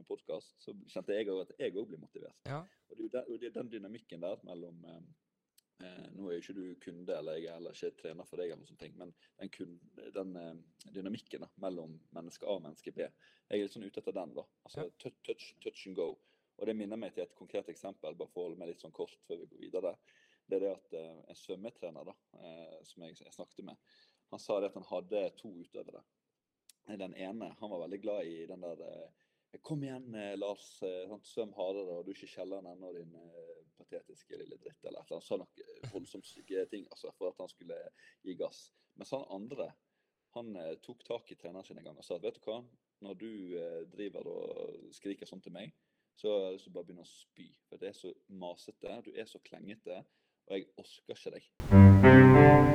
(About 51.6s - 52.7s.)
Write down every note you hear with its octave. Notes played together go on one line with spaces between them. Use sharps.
G2
C3
D3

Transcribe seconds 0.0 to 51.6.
med podkast, så kjente jeg òg at jeg òg blir motivert. Ja. Og det er jo den dynamikken der mellom eh, Eh, nå er jo ikke du kunde, eller jeg er heller ikke trener for deg, eller noe sånt, men den, kun, den eh, dynamikken da, mellom menneske A og menneske B, jeg er litt sånn ute etter den. da, altså touch, touch, touch, and go. Og Det minner meg til et konkret eksempel, bare for å holde meg litt sånn kort før vi går videre. Det er det at eh, En svømmetrener da, eh, som jeg, jeg, snakket med, han sa det at han hadde to utøvere. Den ene han var veldig glad i den der eh, Kom igjen, eh, Lars. Eh, svøm hardere, og du er ikke kjelleren ennå, din eh, patetiske lille dritt. Eller et eller annet. Sa noen voldsomt stygge ting altså, for at han skulle gi gass. Mens han andre han tok tak i treneren sin en gang og sa at vet du hva, når du driver og skriker sånn til meg, så har jeg lyst til å bare begynne å spy. For det er så masete, du er så klengete, og jeg orker ikke deg.